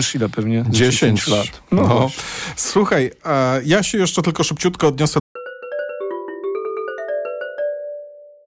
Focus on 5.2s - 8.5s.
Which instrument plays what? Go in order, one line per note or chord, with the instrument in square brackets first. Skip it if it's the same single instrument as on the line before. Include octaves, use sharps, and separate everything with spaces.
[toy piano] B4
C5
B4
D5
C5
B4
G4
F4
E4
G4
A4
A4
A4
C5
E5
D5
B4
C5
D5